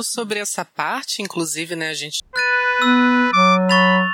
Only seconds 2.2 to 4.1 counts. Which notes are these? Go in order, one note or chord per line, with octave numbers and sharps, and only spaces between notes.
B4 F#6 A6 D#7
B3 E6
F#3 D6
B5 C#6 A6 F7